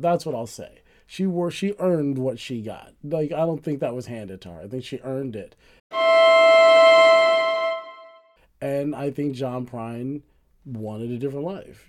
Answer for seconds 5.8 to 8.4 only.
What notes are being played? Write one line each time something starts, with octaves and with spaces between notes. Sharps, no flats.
E5 C6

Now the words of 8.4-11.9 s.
and I think John Prine wanted a different life.